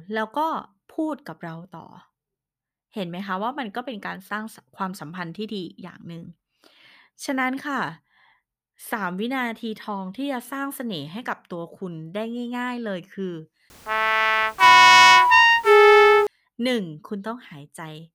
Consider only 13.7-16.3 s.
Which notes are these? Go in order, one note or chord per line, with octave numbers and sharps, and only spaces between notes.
A3
F#4 B5
A#5
G#4 A4